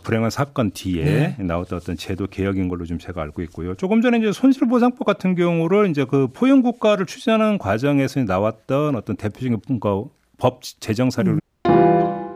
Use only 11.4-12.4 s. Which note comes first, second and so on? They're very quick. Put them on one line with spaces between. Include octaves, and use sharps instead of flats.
F4 E3 G3